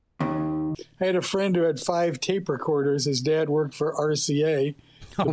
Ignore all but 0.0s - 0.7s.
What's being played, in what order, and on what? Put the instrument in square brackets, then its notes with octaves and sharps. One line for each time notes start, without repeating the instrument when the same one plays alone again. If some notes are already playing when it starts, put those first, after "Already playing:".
[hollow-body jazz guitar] D#2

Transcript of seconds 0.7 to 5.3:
I had a friend who had five tape recorders. His dad worked for RCA, the Oh, wow.